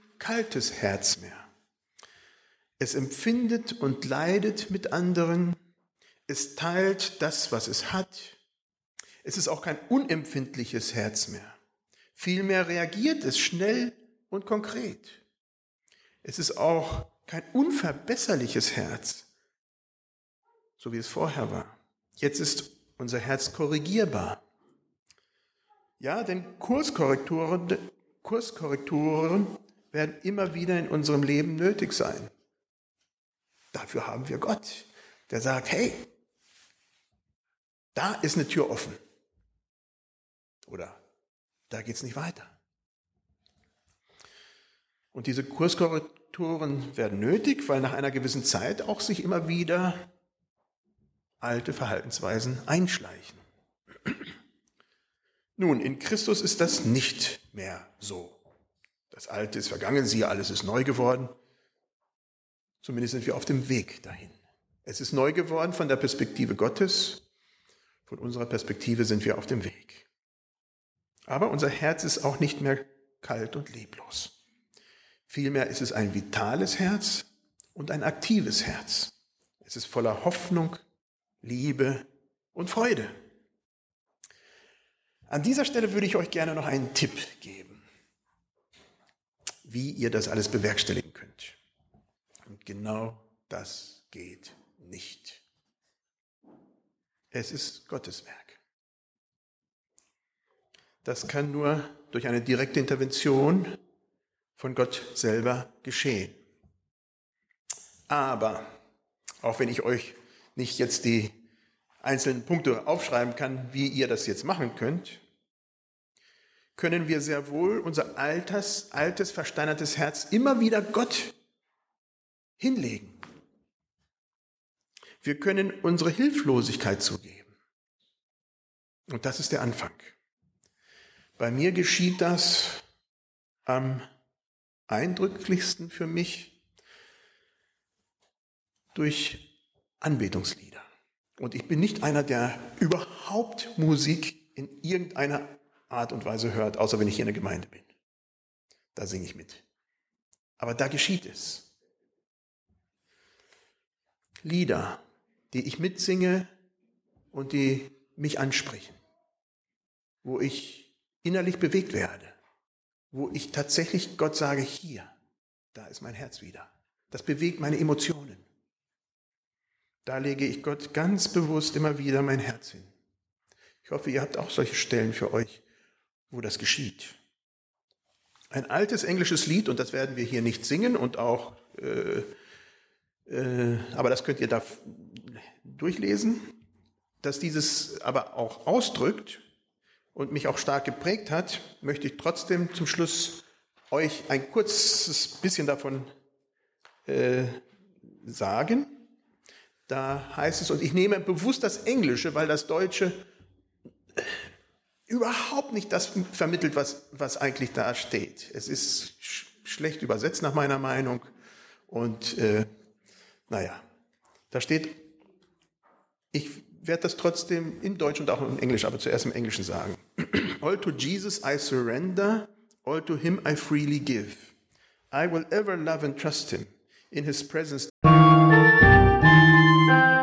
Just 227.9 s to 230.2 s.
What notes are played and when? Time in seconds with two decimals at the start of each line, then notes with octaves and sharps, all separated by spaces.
228.04 D#3 E3 F5 C#6
228.50 A4 A#4 A6
228.81 A#1 F#2 B2 G4
229.22 D#3 E3 G#5 C6 A6
229.55 C6
229.87 C4 G6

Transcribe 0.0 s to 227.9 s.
kaltes Herz mehr. Es empfindet und leidet mit anderen. Es teilt das, was es hat. Es ist auch kein unempfindliches Herz mehr. Vielmehr reagiert es schnell und konkret. Es ist auch kein unverbesserliches Herz, so wie es vorher war. Jetzt ist unser Herz korrigierbar. Ja, denn Kurskorrekturen, Kurskorrekturen werden immer wieder in unserem Leben nötig sein. Dafür haben wir Gott, der sagt, hey, da ist eine Tür offen. Oder da geht's nicht weiter. Und diese Kurskorrekturen werden nötig, weil nach einer gewissen Zeit auch sich immer wieder alte Verhaltensweisen einschleichen. Nun, in Christus ist das nicht mehr so. Das Alte ist vergangen, siehe, alles ist neu geworden. Zumindest sind wir auf dem Weg dahin. Es ist neu geworden von der Perspektive Gottes. Von unserer Perspektive sind wir auf dem Weg. Aber unser Herz ist auch nicht mehr kalt und leblos. Vielmehr ist es ein vitales Herz und ein aktives Herz. Es ist voller Hoffnung, Liebe und Freude. An dieser Stelle würde ich euch gerne noch einen Tipp geben, wie ihr das alles bewerkstelligen könnt. Und genau das geht nicht. Es ist Gottes Werk. Das kann nur durch eine direkte Intervention von Gott selber geschehen. Aber, auch wenn ich euch nicht jetzt die einzelnen Punkte aufschreiben kann, wie ihr das jetzt machen könnt, können wir sehr wohl unser altes, altes, versteinertes Herz immer wieder Gott hinlegen. Wir können unsere Hilflosigkeit zugeben. Und das ist der Anfang. Bei mir geschieht das am eindrücklichsten für mich durch Anbetungslieder. Und ich bin nicht einer, der überhaupt Musik in irgendeiner Art und Weise hört, außer wenn ich hier in der Gemeinde bin. Da singe ich mit. Aber da geschieht es. Lieder, die ich mitsinge und die mich ansprechen, wo ich innerlich bewegt werde wo ich tatsächlich Gott sage, hier, da ist mein Herz wieder. Das bewegt meine Emotionen. Da lege ich Gott ganz bewusst immer wieder mein Herz hin. Ich hoffe, ihr habt auch solche Stellen für euch, wo das geschieht. Ein altes englisches Lied, und das werden wir hier nicht singen und auch äh, äh, aber das könnt ihr da durchlesen, dass dieses aber auch ausdrückt und mich auch stark geprägt hat, möchte ich trotzdem zum Schluss euch ein kurzes bisschen davon äh, sagen. Da heißt es, und ich nehme bewusst das Englische, weil das Deutsche äh, überhaupt nicht das vermittelt, was, was eigentlich da steht. Es ist sch schlecht übersetzt nach meiner Meinung. Und äh, naja, da steht, ich werde das trotzdem in Deutsch und auch in Englisch, aber zuerst im Englischen sagen. All to Jesus I surrender, all to him I freely give. I will ever love and trust him, in his presence